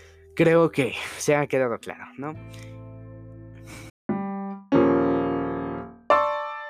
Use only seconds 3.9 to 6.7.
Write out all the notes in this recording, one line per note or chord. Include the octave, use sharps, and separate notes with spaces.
G3
D#1 F3 A#3 C#4
D5 A5 C6 C#6 E6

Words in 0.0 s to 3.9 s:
creo que se ha quedado claro, ¿no?